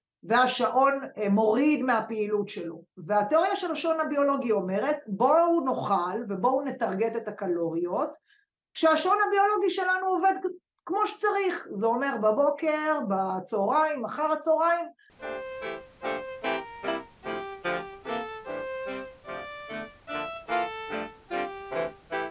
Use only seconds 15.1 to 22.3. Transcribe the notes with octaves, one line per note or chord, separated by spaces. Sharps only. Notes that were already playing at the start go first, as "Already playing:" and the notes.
A#2 A3 D4 G4 C5
E3 A3 E4 G4
A#2 F3 A3 D4 G4 C5
E3 A3 C4 G4 A#4
C3 G3 A#3 E4
D2 C3 F3 A3 E4 G4
D2 D3 F3 G4
C3 E3 A#3 A4
A2 E3 G3 D4 G4 C5
C3 G3 C4
D2 C3 F3 D5
E2 D3 A3
D3 F3 A#3 D4 E5
E3 A#3 F4 A4
G2 D3 F3 A3 D4
D3 G3 C4 F4 G4
D2 C3 E3
E3 A3 E4 G4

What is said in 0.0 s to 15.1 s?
והשעון אה, מוריד מהפעילות שלו. והתיאוריה של השעון הביולוגי אומרת, בואו נאכל ובואו נטרגט את הקלוריות, כשהשעון הביולוגי שלנו עובד כמו שצריך, זה אומר בבוקר, בצהריים, אחר הצהריים,